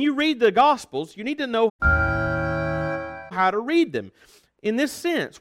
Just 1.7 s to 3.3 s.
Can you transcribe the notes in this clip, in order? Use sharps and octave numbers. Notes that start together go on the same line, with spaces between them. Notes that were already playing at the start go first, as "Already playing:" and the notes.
D#2 A2 C#4 E4 G5 F6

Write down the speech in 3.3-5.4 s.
how to read them. In this sense,